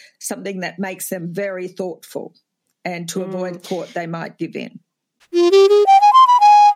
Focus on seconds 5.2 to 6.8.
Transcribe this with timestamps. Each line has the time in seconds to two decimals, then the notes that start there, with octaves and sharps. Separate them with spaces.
5.34 F4
5.51 G4
5.69 G#4
5.86 G5
6.01 G#5
6.13 C6
6.27 B5
6.40 G#5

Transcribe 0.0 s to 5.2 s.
something that makes them very thoughtful, and to mm. avoid court, they might give in.